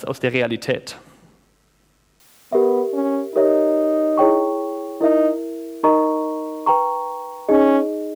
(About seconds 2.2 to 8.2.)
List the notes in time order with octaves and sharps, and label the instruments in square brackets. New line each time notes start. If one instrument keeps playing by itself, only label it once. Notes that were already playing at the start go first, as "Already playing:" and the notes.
[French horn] B3 [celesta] G4 A#4 E5
[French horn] C#4
[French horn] D#4 [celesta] G4 A#4 C#5 E5
[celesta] E4 G#4 C#5 G5 C#6
[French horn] D#4 [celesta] E4 A#4 E5
[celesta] D#4 A#4 D#5 A#5 C#6
B4 G5 A#5 C#6
[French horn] C#4 [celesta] D#4 G#4 D#5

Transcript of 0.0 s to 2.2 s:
aus der Realität.